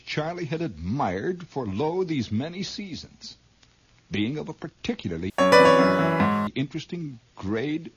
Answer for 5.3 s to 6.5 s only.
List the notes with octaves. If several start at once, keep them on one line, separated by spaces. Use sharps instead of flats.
F#2 C#5
B4 D5
E3
C#5
F#2
E3
G#2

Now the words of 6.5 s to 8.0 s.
interesting grade,